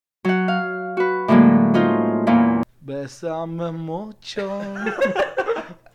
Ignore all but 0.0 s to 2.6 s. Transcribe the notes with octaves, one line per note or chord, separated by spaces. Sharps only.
F#3 F#5
F5
F#4 B4
A2 D3 F#3 G#3 A#3
C#4 D#4 F4 C5
E2 A#2 A#3 E4 F4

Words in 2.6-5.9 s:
Besame mucho.